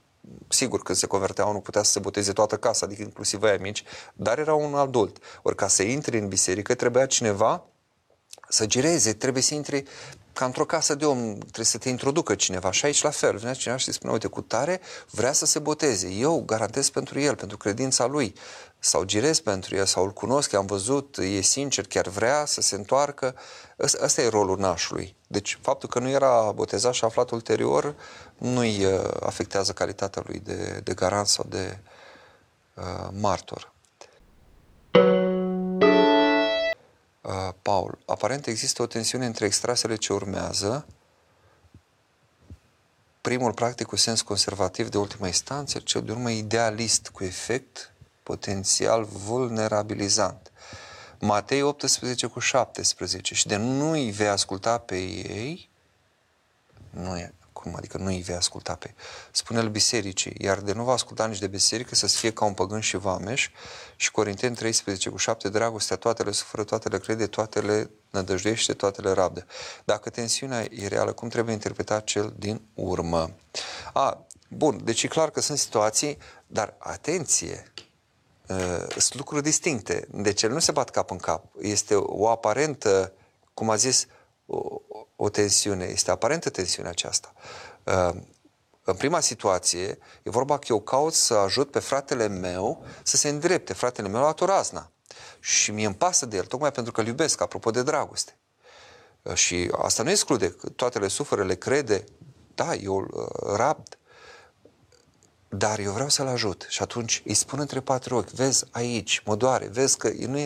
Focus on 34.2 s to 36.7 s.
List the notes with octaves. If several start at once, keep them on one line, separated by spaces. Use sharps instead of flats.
F#3 B4
A2 D4 G#4 E5 D#6